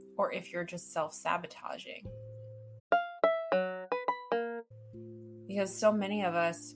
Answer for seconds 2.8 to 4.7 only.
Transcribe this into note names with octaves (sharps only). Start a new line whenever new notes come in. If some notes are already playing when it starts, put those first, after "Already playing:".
F5
E5
F#3
B4
B5
A#3